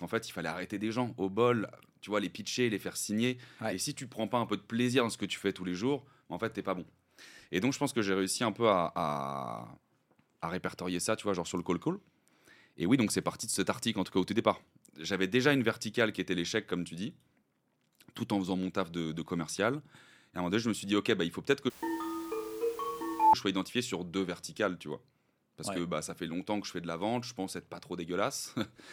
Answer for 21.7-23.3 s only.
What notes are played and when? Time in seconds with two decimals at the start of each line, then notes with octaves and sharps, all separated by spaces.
21.83 E4
22.00 D#6
22.32 A4
22.61 A#4
22.79 C#6
23.01 E4
23.20 A5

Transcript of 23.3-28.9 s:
je sois identifié sur deux verticales, tu vois. Parce Ouais. que bah, ça fait longtemps que je fais de la vente, je pense être pas trop dégueulasse.